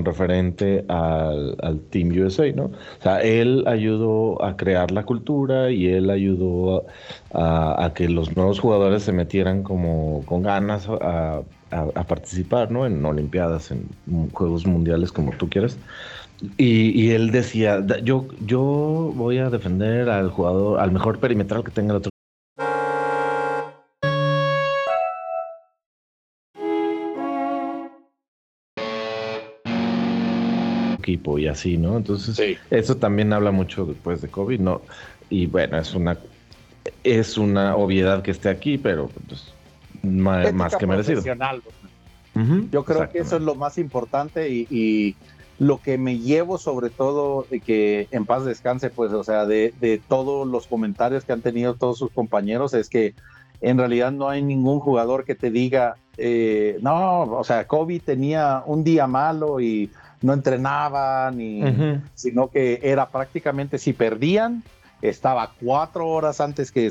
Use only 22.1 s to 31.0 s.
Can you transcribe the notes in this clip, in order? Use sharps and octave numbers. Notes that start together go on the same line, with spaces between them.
D3 C#4 A#4 C5
D3 C#5
E5 F#5 E6
E4 G#4
C#4 E4 C#5 F5
A4 C#5
F#2 A#2